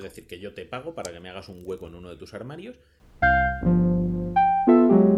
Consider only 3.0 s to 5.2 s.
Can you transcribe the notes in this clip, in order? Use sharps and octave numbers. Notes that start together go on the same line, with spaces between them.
C2 F5 G6
G1 F3
G5
B3 F4 A4 E5
F#3 G#3 G4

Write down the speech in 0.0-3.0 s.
Es decir, que yo te pago para que me hagas un hueco en uno de tus armarios